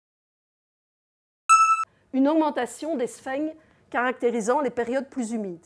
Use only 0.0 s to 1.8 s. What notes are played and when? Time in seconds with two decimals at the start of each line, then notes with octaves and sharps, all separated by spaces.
1.49 E6